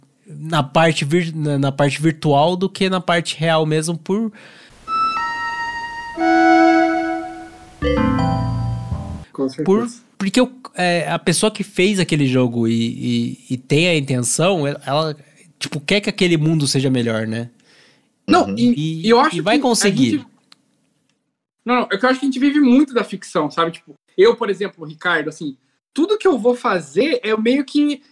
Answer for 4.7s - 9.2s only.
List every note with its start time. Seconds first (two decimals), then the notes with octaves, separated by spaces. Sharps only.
4.89 E6
5.20 A#5
6.17 E4 F#5
7.82 C#2 D4 B4 C5
7.97 A#1 F#2 G3 A3 C4
8.18 E3 G5
8.91 E2 D3 G#3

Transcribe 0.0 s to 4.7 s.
na, parte vir- na, na parte virtual do que na parte real mesmo por,